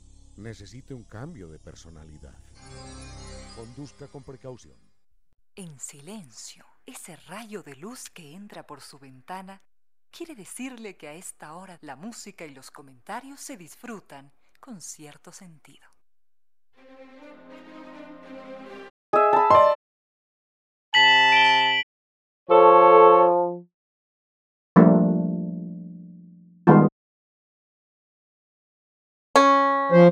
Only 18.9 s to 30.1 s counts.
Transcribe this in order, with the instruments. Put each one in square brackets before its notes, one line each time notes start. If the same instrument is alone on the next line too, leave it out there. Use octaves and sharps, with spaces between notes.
[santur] G#4 E5 [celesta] D#5
[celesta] G#5 [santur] A5 B5
[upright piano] D5 C6 [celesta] D#5
[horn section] C3 A5 [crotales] B6 F#7
[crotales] D7 G7
[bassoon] F3 [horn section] A4 C#5
[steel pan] F3 G3 A3 A#3 D4
D#3 G3 G#3 B3 F4
[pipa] C#4
[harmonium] F3 C5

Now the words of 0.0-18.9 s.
necesite un cambio de personalidad. Conduzca con precaución. En silencio, ese rayo de luz que entra por su ventana quiere decirle que a esta hora la música y los comentarios se disfrutan con cierto sentido.